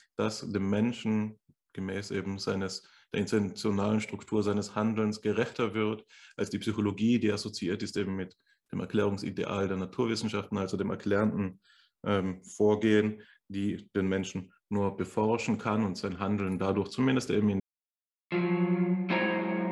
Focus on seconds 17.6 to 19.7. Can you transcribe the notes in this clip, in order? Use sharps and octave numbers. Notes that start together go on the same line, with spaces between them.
F3 F#3
F#3 G#3 E4 C5 C#5 A#5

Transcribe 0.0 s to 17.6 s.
das dem Menschen gemäß eben seines der intentionalen Struktur seines Handelns gerechter wird als die Psychologie, die assoziiert ist eben mit dem Erklärungsideal der Naturwissenschaften, also dem erklärenden ähm, Vorgehen, die den Menschen nur beforschen kann und sein Handeln dadurch zumindest eben in